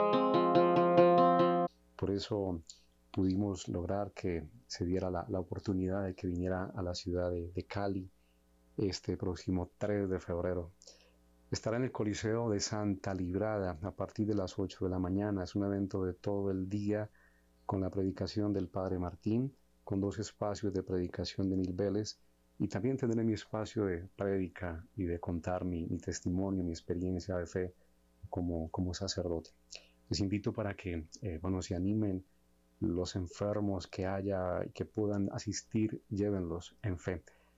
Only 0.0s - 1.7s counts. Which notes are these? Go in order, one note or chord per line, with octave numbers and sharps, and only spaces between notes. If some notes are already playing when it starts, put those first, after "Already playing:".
Already playing: F3 G#3
C4
F3
F3
F3
F3
C4
F3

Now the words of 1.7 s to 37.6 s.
Por eso pudimos lograr que se diera la, oportunidad de que viniera a la ciudad de, de, Cali este próximo 3 de febrero. Estará en el Coliseo de Santa Librada a partir de las 8 de la mañana. Es un evento de todo el día con la predicación del Padre Martín, con dos espacios de predicación de Veles y también tendré mi espacio de prédica y de contar mi, testimonio, mi experiencia de fe como, como sacerdote. Les invito para que, eh, bueno, se animen los enfermos que haya y que puedan asistir, llévenlos en fe.